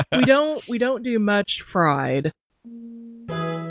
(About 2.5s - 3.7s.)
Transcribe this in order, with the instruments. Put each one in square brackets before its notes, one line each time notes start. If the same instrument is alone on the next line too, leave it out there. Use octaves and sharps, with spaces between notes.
[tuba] A#3
[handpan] E3 E5 [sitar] F#3 G#4 B4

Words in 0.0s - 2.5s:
we don't we don't do much fried,